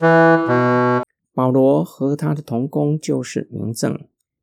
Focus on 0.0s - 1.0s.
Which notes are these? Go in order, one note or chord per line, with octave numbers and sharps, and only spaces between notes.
E3
B2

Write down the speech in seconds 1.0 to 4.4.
保罗和他的同工就是明证，